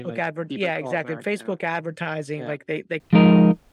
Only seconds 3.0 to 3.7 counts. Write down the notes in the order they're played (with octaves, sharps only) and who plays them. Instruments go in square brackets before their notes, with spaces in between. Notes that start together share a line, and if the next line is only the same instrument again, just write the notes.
[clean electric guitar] F3 G#3 D#4 A#4 D#5